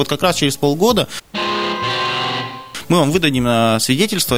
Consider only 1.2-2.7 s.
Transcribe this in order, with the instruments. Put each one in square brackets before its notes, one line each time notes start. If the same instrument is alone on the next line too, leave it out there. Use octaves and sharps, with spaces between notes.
[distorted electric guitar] F3 G#3 [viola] B4 C5
[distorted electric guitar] B2 G4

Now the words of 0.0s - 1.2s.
и вот как раз через полгода